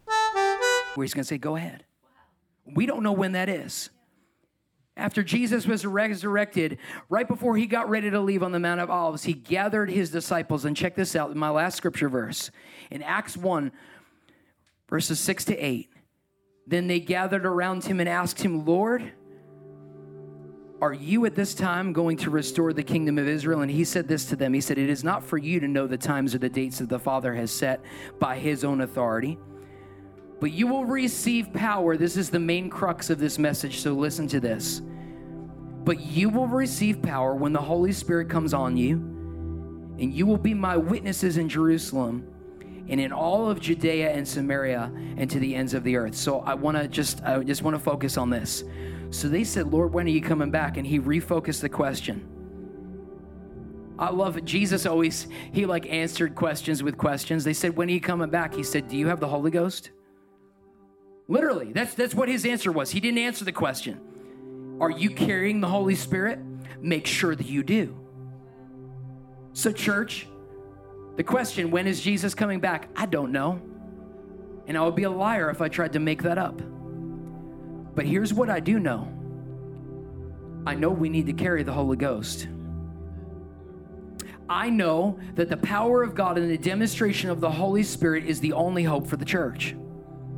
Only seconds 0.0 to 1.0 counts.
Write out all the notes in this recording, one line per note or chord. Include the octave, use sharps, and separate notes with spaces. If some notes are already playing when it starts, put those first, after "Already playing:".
A4
G4
B4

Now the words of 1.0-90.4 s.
where he's going to say, Go ahead. We don't know when that is. After Jesus was resurrected, right before he got ready to leave on the Mount of Olives, he gathered his disciples. And check this out, in my last scripture verse in Acts 1, verses 6 to 8. Then they gathered around him and asked him, Lord, are you at this time going to restore the kingdom of Israel? And he said this to them He said, It is not for you to know the times or the dates that the Father has set by his own authority, but you will receive power. This is the main crux of this message, so listen to this. But you will receive power when the Holy Spirit comes on you, and you will be my witnesses in Jerusalem and in all of Judea and Samaria and to the ends of the earth. So I want to just I just want to focus on this. So they said, Lord, when are you coming back? And he refocused the question. I love it. Jesus always, he like answered questions with questions. They said, When are you coming back? He said, Do you have the Holy Ghost? Literally, that's, that's what his answer was. He didn't answer the question. Are you carrying the Holy Spirit? Make sure that you do. So, church, the question, when is Jesus coming back? I don't know. And I would be a liar if I tried to make that up. But here's what I do know I know we need to carry the Holy Ghost. I know that the power of God and the demonstration of the Holy Spirit is the only hope for the church.